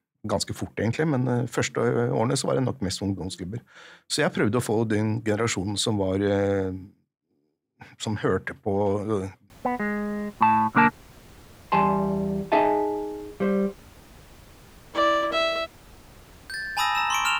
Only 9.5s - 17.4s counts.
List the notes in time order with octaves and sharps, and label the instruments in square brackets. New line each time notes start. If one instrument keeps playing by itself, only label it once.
[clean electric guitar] B3
G#3
A2 A5
B1 D3 A#3 A#4 A5
[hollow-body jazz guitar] E2 G3 G#5 A5 C6
D#4 G#4 D#5 E5 G#5 A5
G3 C5
[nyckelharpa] E4 D5
E5
[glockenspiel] G6 A6
G#5 A5 B5 D#6 E6 A#6
A#5 E6 E7
C6 C#6 D7
F6 E7 F7 G7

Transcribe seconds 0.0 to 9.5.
ganske fort, egentlig, men de eh, første årene så var det nok mest ungdomsklubber. Så jeg prøvde å få den generasjonen som var eh, Som hørte på eh,